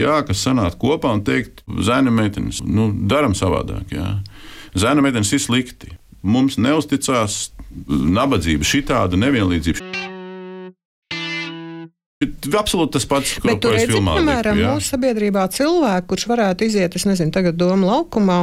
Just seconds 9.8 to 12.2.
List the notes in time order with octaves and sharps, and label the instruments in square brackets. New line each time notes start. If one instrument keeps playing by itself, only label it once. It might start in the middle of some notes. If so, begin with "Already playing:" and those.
Already playing: [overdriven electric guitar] F#3
[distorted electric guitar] G4
[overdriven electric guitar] E3 [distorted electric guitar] D4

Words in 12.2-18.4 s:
Šit, absolūti tas pats, ko es filmā piemēram, liku, mūsu sabiedrībā cilvēku, kurš varētu iziet, es nezinu, tagad domu laukumā